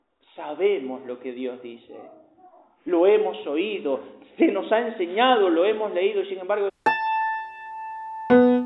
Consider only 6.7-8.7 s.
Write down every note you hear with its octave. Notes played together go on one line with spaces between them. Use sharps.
A5
B3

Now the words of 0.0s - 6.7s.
Sabemos lo que Dios dice. lo hemos oído, se nos ha enseñado, lo hemos leído y sin embargo